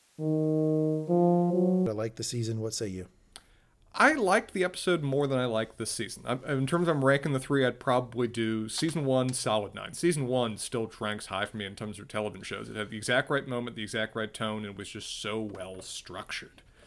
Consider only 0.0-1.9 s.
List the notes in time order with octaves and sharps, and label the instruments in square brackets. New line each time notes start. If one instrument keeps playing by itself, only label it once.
[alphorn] D#3
F3
F#3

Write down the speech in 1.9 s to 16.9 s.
I liked the season. What say you? I liked the episode more than I liked this season. in terms of I'm ranking the three, I'd probably do season one, solid nine. Season one still ranks high for me in terms of television shows. It had the exact right moment, the exact right tone, and was just so well structured.